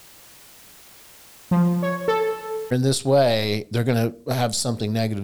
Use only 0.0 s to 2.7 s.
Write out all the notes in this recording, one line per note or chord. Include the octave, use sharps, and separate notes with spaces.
F3
C#5
A4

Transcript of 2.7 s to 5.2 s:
in this way they're going to have something negative